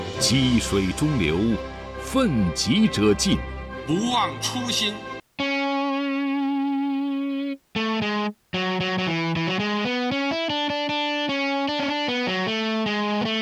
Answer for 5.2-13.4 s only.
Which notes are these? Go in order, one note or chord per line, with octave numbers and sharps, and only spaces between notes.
C#4
A3
G#3
F#3
F#3
F#3
E3
E3
F#3
G#3
B3
C#4
E4
D4
D4
D4
C#4
D4
C#4
D4
B3
F#3
A3
G#3
B3
A3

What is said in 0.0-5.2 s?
积水中流，奋楫者进，不忘初心，